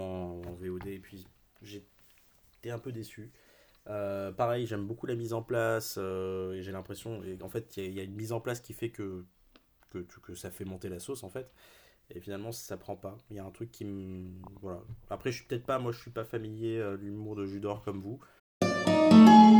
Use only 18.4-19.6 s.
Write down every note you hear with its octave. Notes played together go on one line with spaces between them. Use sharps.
D5
D#4
A3
G#4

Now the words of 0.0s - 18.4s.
en, en VOD et puis j'étais un peu déçu. Euh, pareil, j'aime beaucoup la mise en place euh, et j'ai l'impression, et en fait, il y, a- il y a une mise en place qui fait que, que, que ça fait monter la sauce en fait. Et finalement, ça prend pas. Il y a un truc qui me. Voilà. Après, je suis peut-être pas. Moi, je suis pas familier euh, de l'humour de Judor comme vous.